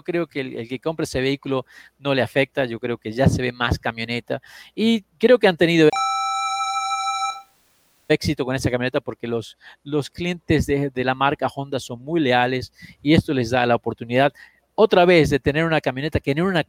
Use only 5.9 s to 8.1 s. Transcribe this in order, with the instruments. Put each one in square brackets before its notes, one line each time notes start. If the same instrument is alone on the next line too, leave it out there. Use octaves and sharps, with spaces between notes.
[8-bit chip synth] G5 E6